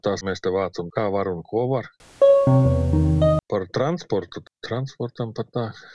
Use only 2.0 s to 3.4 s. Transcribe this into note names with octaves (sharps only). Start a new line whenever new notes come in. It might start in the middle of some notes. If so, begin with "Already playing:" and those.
C#5
C3
E2
D#3
D#5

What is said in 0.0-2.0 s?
Tās mēs te vācam, kā var un ko var.